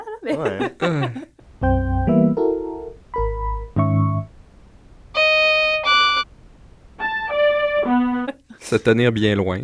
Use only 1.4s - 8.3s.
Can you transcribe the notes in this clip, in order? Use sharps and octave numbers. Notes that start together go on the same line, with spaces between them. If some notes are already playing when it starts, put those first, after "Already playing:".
B1 F#2 C4 C5 G5 G6
E3 G3 A#3 B3 B4 E5
E4 F#4 A4 A#4
G#1 A#4 B5
G#2 D#3 C#4 E5 C#6
D#5
D6 F#6
A5
D5
B3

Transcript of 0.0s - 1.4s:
là, mais... Euh,